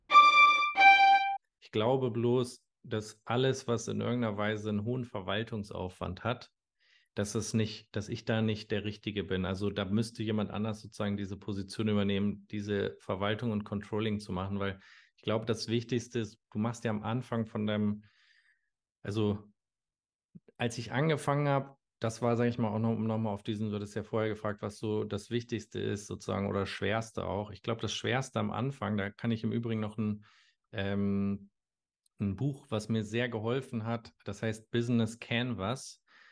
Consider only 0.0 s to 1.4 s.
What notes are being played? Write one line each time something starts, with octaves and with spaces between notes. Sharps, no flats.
D6
G5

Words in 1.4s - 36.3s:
Ich glaube bloß, dass alles, was in irgendeiner Weise einen hohen Verwaltungsaufwand hat, dass es nicht, dass ich da nicht der Richtige bin. Also da müsste jemand anders sozusagen diese Position übernehmen, diese Verwaltung und Controlling zu machen, weil ich glaube, das Wichtigste ist, du machst ja am Anfang von deinem, also als ich angefangen habe, das war, sage ich mal, auch noch, nochmal auf diesen, du hattest ja vorher gefragt, was so das Wichtigste ist, sozusagen, oder Schwerste auch. Ich glaube, das Schwerste am Anfang, da kann ich im Übrigen noch ein, ähm, ein Buch, was mir sehr geholfen hat, das heißt Business Canvas.